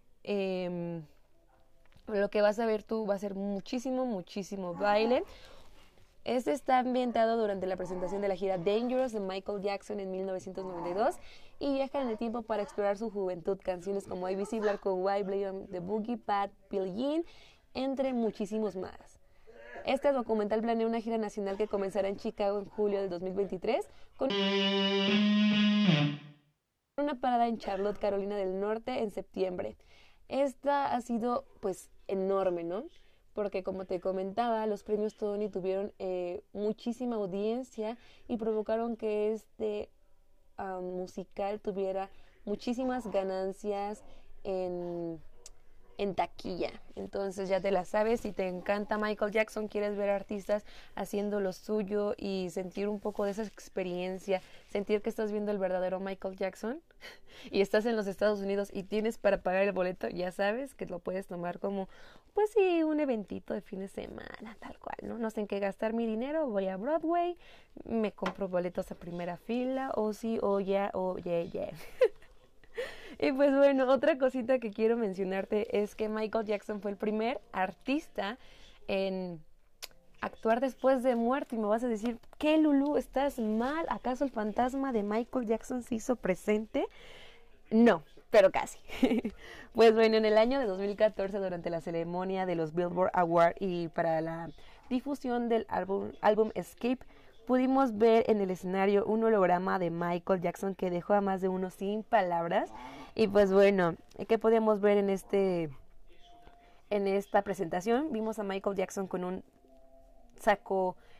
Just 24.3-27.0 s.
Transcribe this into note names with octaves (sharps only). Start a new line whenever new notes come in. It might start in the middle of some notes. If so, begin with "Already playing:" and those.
Already playing: G3
G#3
G#3
D3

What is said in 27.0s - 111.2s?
una parada en Charlotte, Carolina del Norte en septiembre. Esta ha sido pues enorme, ¿no? porque como te comentaba, los premios Tony tuvieron eh, muchísima audiencia y provocaron que este ah, musical tuviera muchísimas ganancias en en taquilla. Entonces ya te la sabes, si te encanta Michael Jackson, quieres ver artistas haciendo lo suyo y sentir un poco de esa experiencia, sentir que estás viendo el verdadero Michael Jackson y estás en los Estados Unidos y tienes para pagar el boleto, ya sabes que lo puedes tomar como, pues sí, un eventito de fin de semana, tal cual, ¿no? No sé en qué gastar mi dinero, voy a Broadway, me compro boletos a primera fila, o sí, o ya, o yeah, yeah. Y pues bueno, otra cosita que quiero mencionarte es que Michael Jackson fue el primer artista en actuar después de muerte y me vas a decir, ¿qué Lulu? ¿Estás mal? ¿Acaso el fantasma de Michael Jackson se hizo presente? No, pero casi. pues bueno, en el año de 2014, durante la ceremonia de los Billboard Awards y para la difusión del álbum, álbum Escape, pudimos ver en el escenario un holograma de Michael Jackson que dejó a más de uno sin palabras. Y pues bueno, ¿qué podíamos ver en este en esta presentación? Vimos a Michael Jackson con un saco